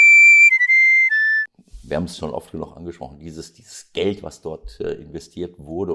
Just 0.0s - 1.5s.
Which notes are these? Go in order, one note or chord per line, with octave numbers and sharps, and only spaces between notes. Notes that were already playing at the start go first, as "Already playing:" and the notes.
Already playing: D7
C7
B6
C7
A6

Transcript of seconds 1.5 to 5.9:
wir haben es schon oft genug angesprochen, dieses, dieses Geld, was dort äh, investiert wurde